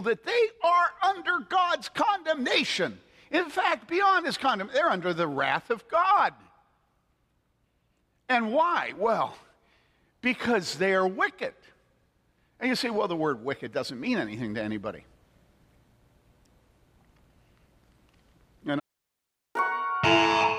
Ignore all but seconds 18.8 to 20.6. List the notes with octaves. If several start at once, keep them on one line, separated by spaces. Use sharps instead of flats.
A#4 F#5 C#6
E4 A4 G#5 A#5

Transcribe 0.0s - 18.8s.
that they are under God's condemnation. In fact, beyond his condemnation, they're under the wrath of God. And why? Well, because they are wicked. And you say, well, the word wicked doesn't mean anything to anybody. And